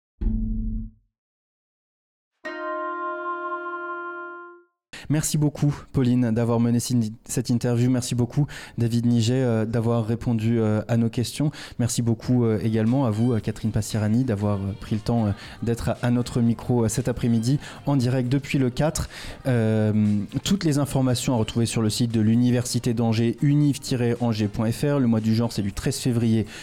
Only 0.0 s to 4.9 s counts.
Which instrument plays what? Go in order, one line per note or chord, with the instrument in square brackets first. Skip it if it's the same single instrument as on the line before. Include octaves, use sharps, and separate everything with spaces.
[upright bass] D1 G1
[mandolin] D#4 [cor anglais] F4 [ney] C6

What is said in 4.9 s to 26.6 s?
Merci beaucoup, Pauline, d'avoir mené cette interview. Merci beaucoup, David Niget, euh, d'avoir répondu à nos questions. Merci beaucoup également à vous, Catherine Passirani, d'avoir pris le temps d'être à, notre micro cet après-midi en direct depuis le 4. Euh, toutes les informations à retrouver sur le site de l'Université d'Angers, univ-angers.fr. Le mois du genre, c'est du 13 février